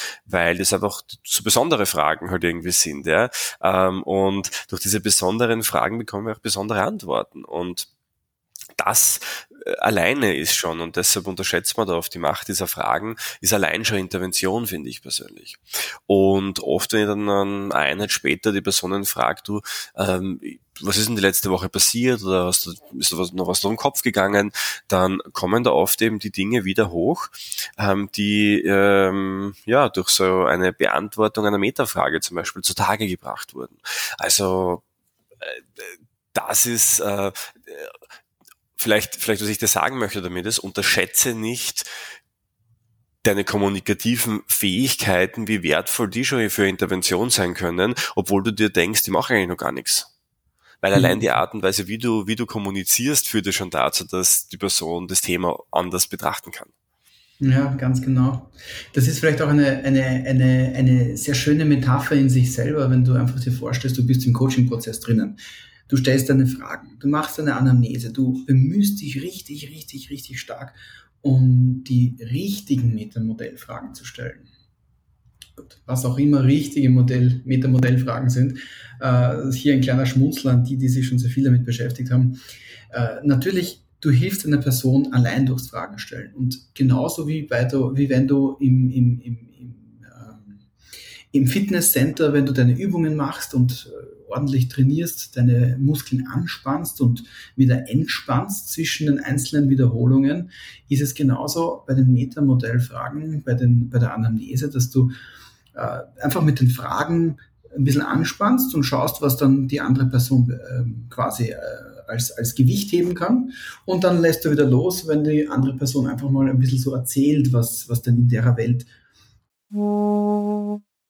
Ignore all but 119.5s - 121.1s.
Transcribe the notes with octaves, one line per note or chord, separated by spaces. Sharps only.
G#3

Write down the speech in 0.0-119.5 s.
weil das einfach so besondere Fragen halt irgendwie sind, ja. Ähm, und durch diese besonderen Fragen bekommen wir auch besondere Antworten. Und das äh, alleine ist schon, und deshalb unterschätzt man da oft die Macht dieser Fragen, ist allein schon Intervention, finde ich persönlich. Und oft, wenn ich dann eine Einheit später die Personen fragt, du, ähm, was ist denn die letzte Woche passiert oder hast du, ist da noch was durch den Kopf gegangen, dann kommen da oft eben die Dinge wieder hoch, ähm, die ähm, ja durch so eine Beantwortung einer Metafrage zum Beispiel zutage gebracht wurden. Also äh, das ist äh, vielleicht, vielleicht was ich dir sagen möchte damit ist, unterschätze nicht deine kommunikativen Fähigkeiten, wie wertvoll die schon für Intervention sein können, obwohl du dir denkst, die machen eigentlich noch gar nichts. Weil mhm. allein die Art und Weise, wie du, wie du kommunizierst, führt dir schon dazu, dass die Person das Thema anders betrachten kann. Ja, ganz genau. Das ist vielleicht auch eine, eine, eine, eine sehr schöne Metapher in sich selber, wenn du einfach dir vorstellst, du bist im Coaching-Prozess drinnen. Du stellst deine Fragen, du machst eine Anamnese, du bemühst dich richtig, richtig, richtig stark, um die richtigen Metamodellfragen zu stellen. Gut, was auch immer richtige Modell, Metamodellfragen sind. Äh, hier ein kleiner Schmunzler an die, die sich schon sehr viel damit beschäftigt haben. Äh, natürlich, du hilfst einer Person allein durchs Fragen stellen. Und genauso wie, bei du, wie wenn du im, im, im, im, ähm, im Fitnesscenter, wenn du deine Übungen machst und äh, ordentlich trainierst, deine Muskeln anspannst und wieder entspannst zwischen den einzelnen Wiederholungen, ist es genauso bei den Metamodellfragen, bei, den, bei der Anamnese, dass du äh, einfach mit den Fragen ein bisschen anspannst und schaust, was dann die andere Person äh, quasi äh, als, als Gewicht heben kann. Und dann lässt du wieder los, wenn die andere Person einfach mal ein bisschen so erzählt, was, was denn in der Welt äh,